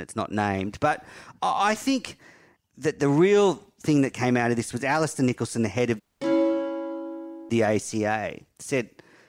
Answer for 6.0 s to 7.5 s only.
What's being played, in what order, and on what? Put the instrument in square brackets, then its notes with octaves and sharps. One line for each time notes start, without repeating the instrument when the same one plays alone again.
[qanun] C#4 E4 F5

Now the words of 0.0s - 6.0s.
it's not named. But I I think that the real thing that came out of this was Alistair Nicholson, the head of